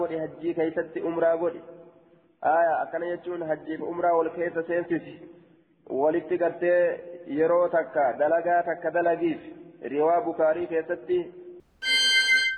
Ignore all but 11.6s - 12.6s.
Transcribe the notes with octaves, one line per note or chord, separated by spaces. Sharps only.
G6 C7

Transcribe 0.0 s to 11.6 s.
godhi hajjii keessatti umraa godhi aya akkana jechuun hajjiif umraa wal keessa seensisi walitti gartee yeroo takka dalagaa takka dalagiif riwaa bukaarii keessatti